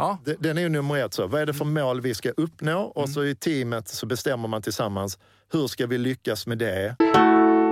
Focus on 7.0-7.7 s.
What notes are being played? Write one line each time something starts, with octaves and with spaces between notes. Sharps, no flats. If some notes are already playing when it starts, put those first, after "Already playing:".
Already playing: E4 A4
A3 F#4